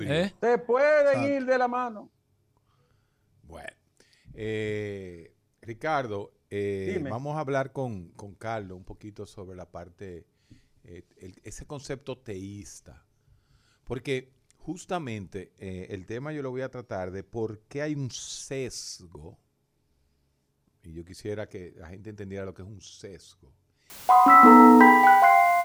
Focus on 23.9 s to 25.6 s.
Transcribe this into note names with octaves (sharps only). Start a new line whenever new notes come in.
F#5 B5 C6 D#6
C#4 E6 B6
B3 D#4 A4 A#5
G#4 G5 B5 G6 B6
G5 F#6
F5 C6 F#6 C7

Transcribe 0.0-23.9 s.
¿Eh? Se pueden Exacto. ir de la mano. Bueno, eh, Ricardo, eh, vamos a hablar con, con Carlos un poquito sobre la parte, eh, el- ese concepto teísta. Porque justamente eh, el tema yo lo voy a tratar de por qué hay un sesgo, y yo quisiera que la gente entendiera lo que es un sesgo,